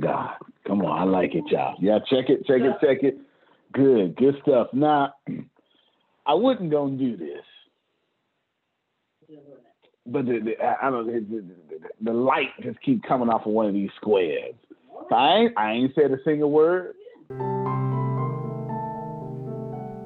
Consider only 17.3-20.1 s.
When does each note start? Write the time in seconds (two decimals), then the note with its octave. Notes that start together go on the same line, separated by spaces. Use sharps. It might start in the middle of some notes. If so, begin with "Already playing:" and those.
Already playing: C3
17.40 G3 A5
17.66 C3 C6
17.92 A3 B5
18.17 D#3 C6
18.44 A3
18.69 A3 A5
18.95 D#3
19.21 C3
19.46 A3
19.72 G3 F#5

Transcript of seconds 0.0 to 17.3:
God. Come on, I like it, y'all. Yeah, check it, check it, check it. Good, good stuff. Now, I wouldn't go and do this, but the, the, I don't. The, the, the light just keep coming off of one of these squares. So I ain't, I ain't said a single word.